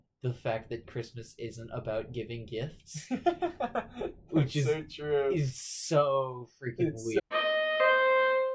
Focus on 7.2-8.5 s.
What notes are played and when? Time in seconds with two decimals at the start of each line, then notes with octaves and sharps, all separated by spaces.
7.31 D#5
7.80 C5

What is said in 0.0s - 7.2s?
the fact that Christmas isn't about giving gifts Which is- so true. is so freaking it's weird.